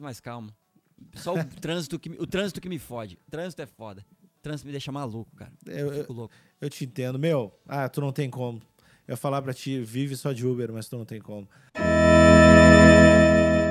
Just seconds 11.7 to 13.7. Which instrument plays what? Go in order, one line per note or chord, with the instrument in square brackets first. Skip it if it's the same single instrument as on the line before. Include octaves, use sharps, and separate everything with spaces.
[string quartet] E2 G#3 E4 D#5 A6